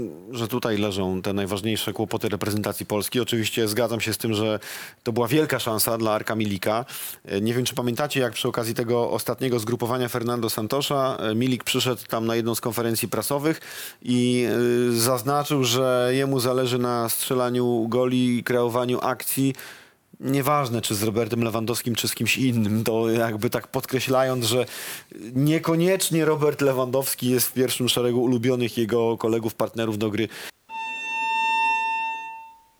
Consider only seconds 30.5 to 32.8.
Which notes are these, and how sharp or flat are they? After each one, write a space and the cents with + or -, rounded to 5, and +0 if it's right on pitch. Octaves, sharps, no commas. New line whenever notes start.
A5 +40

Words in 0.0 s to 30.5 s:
że tutaj leżą te najważniejsze kłopoty reprezentacji Polski. Oczywiście zgadzam się z tym, że to była wielka szansa dla Arka Milika. E, Nie wiem, czy pamiętacie, jak przy okazji tego ostatniego zgrupowania Fernando Santosza e, Milik przyszedł tam na jedną z konferencji prasowych i e, zaznaczył, że jemu zależy na strzelaniu goli kreowaniu akcji. Nieważne, czy z Robertem Lewandowskim, czy z kimś innym, to jakby tak podkreślając, że niekoniecznie Robert Lewandowski jest w pierwszym szeregu ulubionych jego kolegów, partnerów do gry,